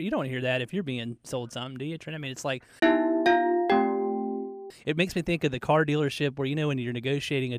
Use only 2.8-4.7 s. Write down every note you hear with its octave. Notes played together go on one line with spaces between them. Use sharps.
B3 D#4 E4 G4 E5
F4 F5
A3 C4 F4 G4 G5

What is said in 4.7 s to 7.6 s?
it makes me think of the car dealership where you know when you're negotiating a